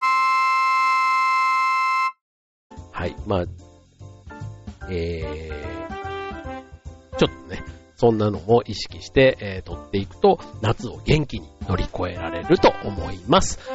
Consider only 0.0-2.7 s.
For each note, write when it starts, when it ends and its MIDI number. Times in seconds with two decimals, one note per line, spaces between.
0.02 2.07 84
0.02 2.07 88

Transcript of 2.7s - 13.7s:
はい、まあ、えー、ちょっとね、そんなのも意識して、えー、取っていくと、夏を元気に乗り越えられると思います。